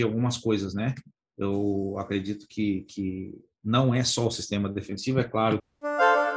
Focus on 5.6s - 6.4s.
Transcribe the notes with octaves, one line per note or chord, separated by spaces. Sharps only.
D4
A4 C5 F5
D4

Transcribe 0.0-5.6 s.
algumas coisas, né? Eu acredito que, que não é só o sistema defensivo, é claro